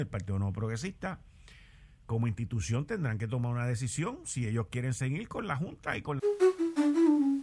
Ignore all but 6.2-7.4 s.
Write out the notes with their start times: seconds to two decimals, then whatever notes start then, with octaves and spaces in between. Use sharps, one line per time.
6.22 G#4
6.40 F#4
6.59 E4
6.77 D4
6.95 E4
7.07 D4
7.20 C#4